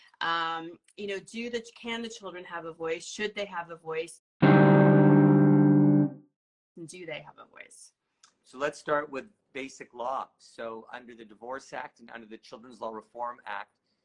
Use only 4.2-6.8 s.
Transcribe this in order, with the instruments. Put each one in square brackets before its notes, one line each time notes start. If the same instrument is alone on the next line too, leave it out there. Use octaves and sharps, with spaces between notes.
[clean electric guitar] D3 F#3 G3 C4 D4 D#4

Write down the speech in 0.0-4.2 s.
Um, you know, do the can the children have a voice? Should they have a voice?